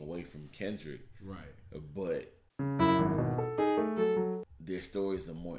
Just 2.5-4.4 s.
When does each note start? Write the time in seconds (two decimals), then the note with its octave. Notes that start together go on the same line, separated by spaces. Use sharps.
2.59 C#3
2.79 F#2 E4
2.98 G#1
3.18 B2
3.38 A4
3.58 D#4 G#4
3.78 A3
3.97 F#3 A4
4.17 F#3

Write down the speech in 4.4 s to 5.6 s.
their stories are more